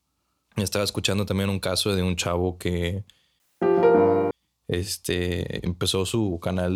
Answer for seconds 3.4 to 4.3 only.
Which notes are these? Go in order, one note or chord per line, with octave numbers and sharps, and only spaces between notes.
F3 G4
F3
A#4
G2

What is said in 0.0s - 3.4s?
Estaba escuchando también un caso de un chavo que